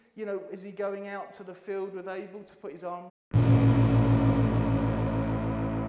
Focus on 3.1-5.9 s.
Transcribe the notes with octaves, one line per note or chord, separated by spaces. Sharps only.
A1 A#2 C4 C#4